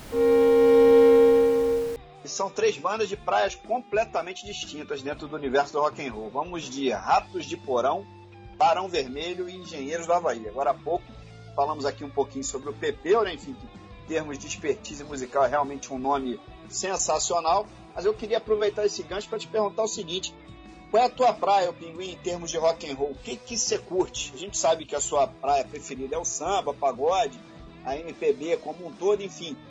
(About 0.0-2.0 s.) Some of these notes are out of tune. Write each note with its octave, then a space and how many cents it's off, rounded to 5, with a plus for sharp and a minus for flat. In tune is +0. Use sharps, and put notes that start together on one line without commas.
C4 +45 A#4 +0